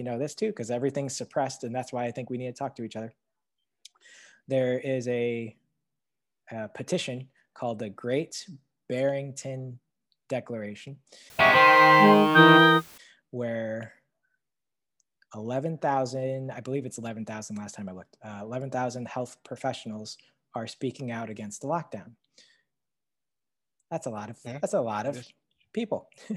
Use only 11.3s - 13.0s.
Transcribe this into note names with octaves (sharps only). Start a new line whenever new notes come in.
C3 G#3 E5 F#5 C#6 B6
D#3 C5 G5 C6
G#3
E3 A#4 G5 D#6